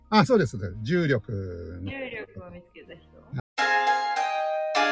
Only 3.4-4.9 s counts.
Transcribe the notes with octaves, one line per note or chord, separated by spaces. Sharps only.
C4 D#4 G#4 F5 G#5
F5 G#5
D#5 G5
D4 F4 G#4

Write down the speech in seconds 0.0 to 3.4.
あ、そうです。そうです重力の。重力を見つけた人？